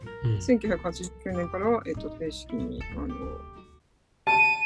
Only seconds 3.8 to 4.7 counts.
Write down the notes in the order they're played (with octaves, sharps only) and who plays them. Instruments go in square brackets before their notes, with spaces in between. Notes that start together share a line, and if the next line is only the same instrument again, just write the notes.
[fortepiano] A5 [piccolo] D#7